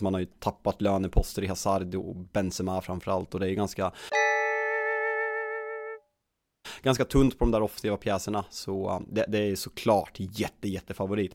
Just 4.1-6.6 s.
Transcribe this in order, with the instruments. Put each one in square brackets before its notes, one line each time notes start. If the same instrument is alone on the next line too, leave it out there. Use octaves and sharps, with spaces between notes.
[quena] A4 [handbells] D5 G#5 B6